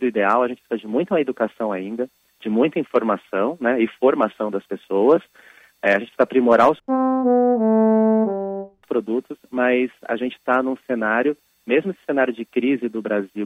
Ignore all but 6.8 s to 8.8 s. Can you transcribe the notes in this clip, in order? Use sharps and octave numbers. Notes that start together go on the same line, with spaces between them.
C4
B3
A3
G3